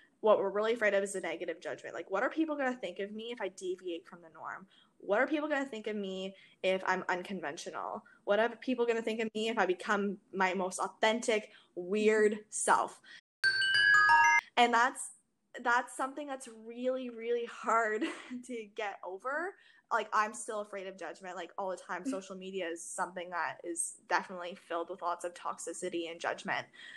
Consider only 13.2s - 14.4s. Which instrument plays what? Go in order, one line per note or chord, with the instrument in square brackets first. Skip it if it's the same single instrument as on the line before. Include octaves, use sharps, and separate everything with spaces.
[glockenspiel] G6
F#7
G#6
D#6
A#5
C7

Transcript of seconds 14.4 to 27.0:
And that's that's something that's really really hard to get over like I'm still afraid of judgment like all the time. Mm. Social media is something that is definitely filled with lots of toxicity and judgment.